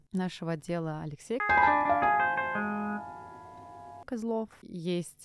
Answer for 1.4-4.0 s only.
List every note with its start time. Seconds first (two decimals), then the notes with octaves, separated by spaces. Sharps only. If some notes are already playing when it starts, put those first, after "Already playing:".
Already playing: G#4
1.49 C5 G#5
1.57 B5
1.63 D4 A5
1.85 D4 F5
2.02 G#4 G#5
2.20 C5
2.37 C5
2.55 G#3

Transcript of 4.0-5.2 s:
Козлов, есть